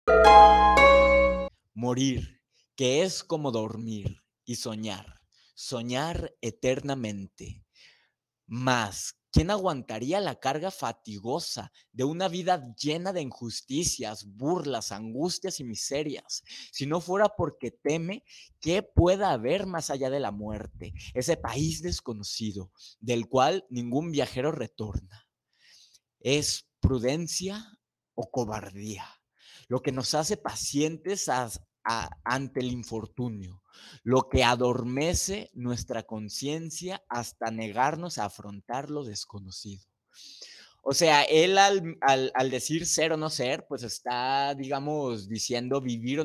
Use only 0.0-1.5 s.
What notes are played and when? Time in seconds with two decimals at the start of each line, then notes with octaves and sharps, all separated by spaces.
0.08 B1 A4 B4 E5
0.24 G#5 C6
0.77 C#5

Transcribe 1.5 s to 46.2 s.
Morir, que es como dormir y soñar, soñar eternamente, más, ¿quién aguantaría la carga fatigosa de una vida llena de injusticias, burlas, angustias y miserias, si no fuera porque teme que pueda haber más allá de la muerte, ese país desconocido del cual ningún viajero retorna? ¿Es prudencia o cobardía? Lo que nos hace pacientes ante el infortunio, lo que adormece nuestra conciencia hasta negarnos a afrontar lo desconocido. O sea, él al, decir ser o no ser, pues está, digamos, diciendo vivir o